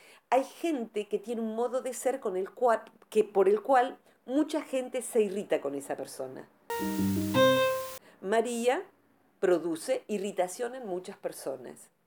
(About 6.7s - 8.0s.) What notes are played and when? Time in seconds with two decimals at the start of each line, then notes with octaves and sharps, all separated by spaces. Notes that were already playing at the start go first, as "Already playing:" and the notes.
Already playing: A#4
6.79 G3 D#4
6.98 G2
7.15 G3 D#4
7.34 C3 C5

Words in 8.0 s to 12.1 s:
María produce irritación en muchas personas